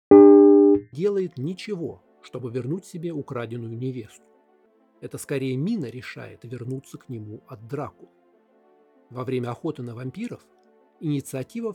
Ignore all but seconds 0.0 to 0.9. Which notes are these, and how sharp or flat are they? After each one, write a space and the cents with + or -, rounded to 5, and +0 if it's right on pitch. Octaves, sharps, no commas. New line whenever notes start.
D4 +20 G4 +45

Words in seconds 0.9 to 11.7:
делает ничего, чтобы вернуть себе украденную невесту. Это скорее Мина решает вернуться к нему от Дракулы. Во время охоты на вампиров инициатива